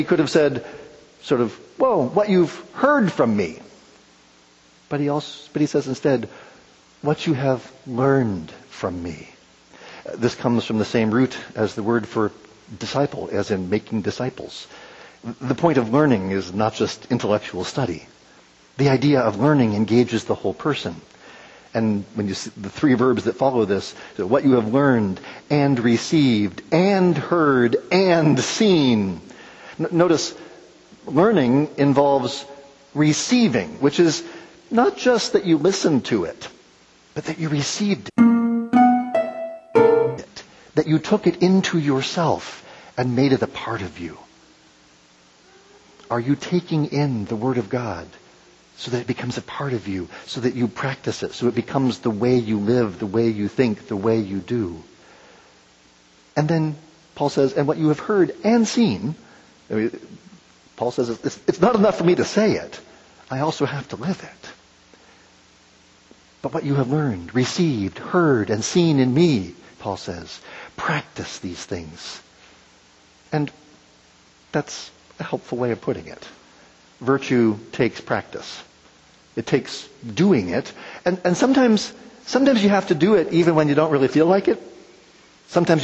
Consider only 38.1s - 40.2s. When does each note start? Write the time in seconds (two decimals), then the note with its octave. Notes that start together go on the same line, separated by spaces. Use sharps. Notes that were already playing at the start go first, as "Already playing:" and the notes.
38.18 A#3
38.73 B3 F#5
39.15 E5
39.75 C3 D4 A4 A#4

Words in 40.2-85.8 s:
it, that you took it into yourself and made it a part of you. Are you taking in the Word of God? So that it becomes a part of you, so that you practice it, so it becomes the way you live, the way you think, the way you do. And then Paul says, and what you have heard and seen, I mean, Paul says, it's, it's not enough for me to say it. I also have to live it. But what you have learned, received, heard, and seen in me, Paul says, practice these things. And that's a helpful way of putting it. Virtue takes practice. It takes doing it. And, and sometimes, sometimes you have to do it even when you don't really feel like it. Sometimes